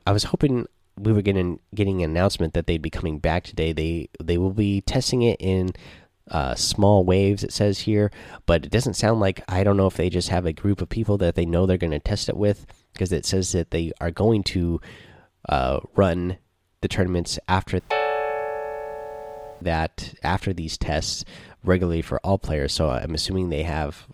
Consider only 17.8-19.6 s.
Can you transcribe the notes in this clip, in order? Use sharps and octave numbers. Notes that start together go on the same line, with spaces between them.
A4 C#5 D5 F#5 G#5 A5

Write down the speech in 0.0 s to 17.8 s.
I, was hoping we were getting getting an announcement that they'd be coming back today. They they will be testing it in uh, small waves. It says here, but it doesn't sound like I don't know if they just have a group of people that they know they're going to test it with because it says that they are going to uh, run the tournaments after